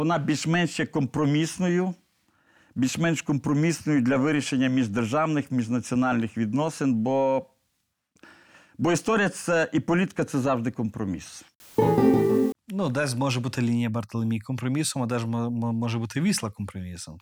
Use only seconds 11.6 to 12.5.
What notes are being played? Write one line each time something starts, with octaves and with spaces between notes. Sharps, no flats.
A4
E3 G#4
A3 C4 G4
E3 G4
A3 C4